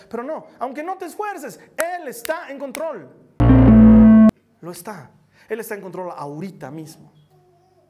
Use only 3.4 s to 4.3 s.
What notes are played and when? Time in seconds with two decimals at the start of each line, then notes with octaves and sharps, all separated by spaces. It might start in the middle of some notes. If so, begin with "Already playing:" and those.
Already playing: A#1 A#2
3.49 C4
3.68 A3